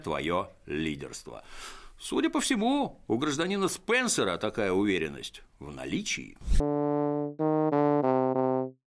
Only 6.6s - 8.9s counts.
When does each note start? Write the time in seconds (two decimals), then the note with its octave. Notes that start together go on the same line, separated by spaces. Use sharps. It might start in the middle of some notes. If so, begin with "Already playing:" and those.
Already playing: D3
7.39 D#3
7.72 D3
8.03 C3
8.35 C3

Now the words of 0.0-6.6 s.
твое лидерство. Судя по всему, у гражданина Спенсера такая уверенность в наличии.